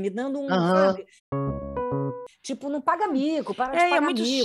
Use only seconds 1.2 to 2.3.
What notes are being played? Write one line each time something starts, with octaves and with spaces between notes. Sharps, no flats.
C#3 C#5
C#2
C#2
B3 B4
C#3